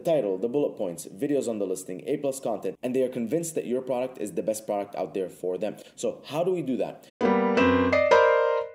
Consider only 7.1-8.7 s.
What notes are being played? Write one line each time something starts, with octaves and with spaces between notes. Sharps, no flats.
G3 A#3 B3
F#2 C4 B4 E7
D5 D#5 C7
A#4 C5 D5 D#5 A#5 B5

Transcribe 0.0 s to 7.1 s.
title, the bullet points, videos on the listing, A plus content, and they are convinced that your product is the best product out there for them. So, how do we do that?